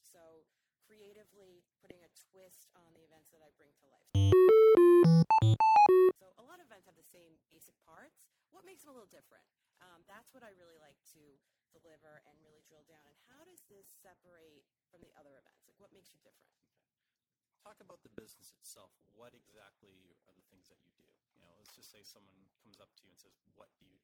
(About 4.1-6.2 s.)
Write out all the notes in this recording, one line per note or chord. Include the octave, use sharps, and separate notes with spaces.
G2
F#4
A4
F4
E3
A5
A2
A5
G#5
F#4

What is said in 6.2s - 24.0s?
So a lot of events have the same basic parts. What makes them a little different? Um, that's what I really like to deliver and really drill down. And how does this separate from the other events? Like, what makes you different? Okay. Talk about the business itself. What exactly are the things that you do? You know, let's just say someone comes up to you and says, "What do you